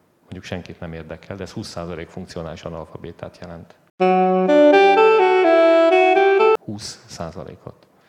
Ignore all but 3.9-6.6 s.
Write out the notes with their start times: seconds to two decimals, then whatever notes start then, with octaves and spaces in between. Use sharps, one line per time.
4.01 F#3
4.48 D4
4.73 G4
4.97 A4
5.19 F#4
5.44 E4
5.91 F#4
6.15 G4
6.39 A4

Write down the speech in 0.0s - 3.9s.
Mondjuk senkit nem érdekel, de ez 20% funkcionális analfabétát jelent.